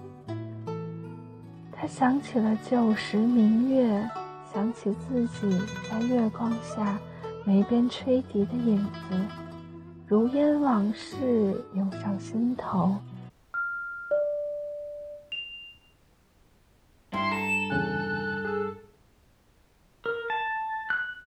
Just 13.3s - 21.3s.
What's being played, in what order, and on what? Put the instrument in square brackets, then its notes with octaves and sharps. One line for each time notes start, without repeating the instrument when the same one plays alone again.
[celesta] F6
D5
F7
[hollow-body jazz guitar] G2 [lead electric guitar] E4 [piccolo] C6
[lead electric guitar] A4 [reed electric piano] A#5 [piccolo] E7
[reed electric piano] E2 C#3 G#5 [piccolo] F#6
[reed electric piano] G#4 E6
[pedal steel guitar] A#4
A5
F#6